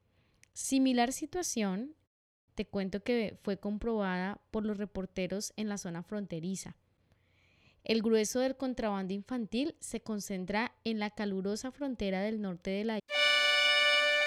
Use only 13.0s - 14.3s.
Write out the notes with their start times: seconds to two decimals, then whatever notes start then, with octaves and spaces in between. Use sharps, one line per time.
13.11 D5 F#5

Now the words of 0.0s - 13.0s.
Similar situación, te cuento que fue comprobada por los reporteros en la zona fronteriza. El grueso del contrabando infantil se concentra en la calurosa frontera del norte de la